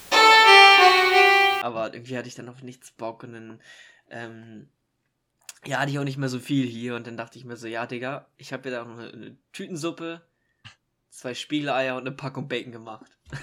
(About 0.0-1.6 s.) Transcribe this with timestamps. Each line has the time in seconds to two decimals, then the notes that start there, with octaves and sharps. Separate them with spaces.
0.12 A4
0.46 G4
0.79 F#4
1.13 G4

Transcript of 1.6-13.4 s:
Aber irgendwie hatte ich dann auf nichts Bock und dann, ähm, ja, hatte ich auch nicht mehr so viel hier und dann dachte ich mir so, ja, Digga, ich habe ja da noch eine, eine Tütensuppe, zwei Spiegeleier und eine Packung Bacon gemacht.